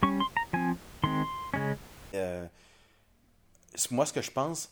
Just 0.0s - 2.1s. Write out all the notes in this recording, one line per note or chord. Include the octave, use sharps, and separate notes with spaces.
G3 C#4 C#6
C6
A#5
F3 C4 G#5
D#3 G#3 C4 C6
C#3 G#3 C#4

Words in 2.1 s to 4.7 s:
euh, moi, ce que je pense,